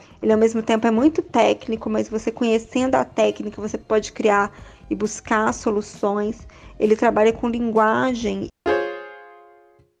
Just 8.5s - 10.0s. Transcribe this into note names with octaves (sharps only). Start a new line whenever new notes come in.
F4 G#4 C5 C#5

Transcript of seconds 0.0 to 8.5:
ele ao mesmo tempo é muito técnico, mas você conhecendo a técnica, você pode criar e buscar soluções. Ele trabalha com linguagem